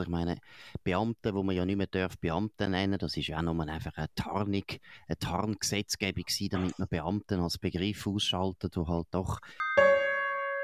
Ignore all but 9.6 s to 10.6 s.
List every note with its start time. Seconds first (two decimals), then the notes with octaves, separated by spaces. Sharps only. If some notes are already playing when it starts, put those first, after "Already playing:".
Already playing: D#6 G6 C7
9.77 C#5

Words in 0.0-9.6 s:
Ich meine, Beamte, wo man ja nicht mehr darf Beamte nennen, das ist ja auch nur einfach eine Tarnung, eine Tarngesetzgebung gewesen, damit man Beamten als Begriff ausschaltet, wo halt doch